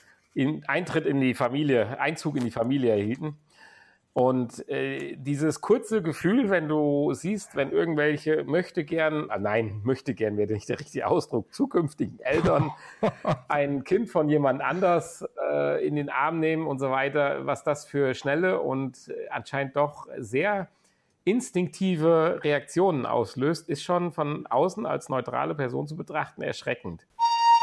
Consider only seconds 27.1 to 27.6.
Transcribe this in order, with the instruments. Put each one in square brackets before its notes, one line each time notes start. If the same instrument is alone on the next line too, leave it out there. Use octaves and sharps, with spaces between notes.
[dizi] A#5